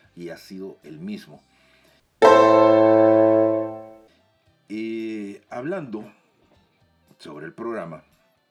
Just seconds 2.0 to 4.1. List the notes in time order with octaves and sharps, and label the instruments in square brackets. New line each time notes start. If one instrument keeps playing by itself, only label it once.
[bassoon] A2 [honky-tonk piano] A4 C5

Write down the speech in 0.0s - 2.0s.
y ha sido el mismo.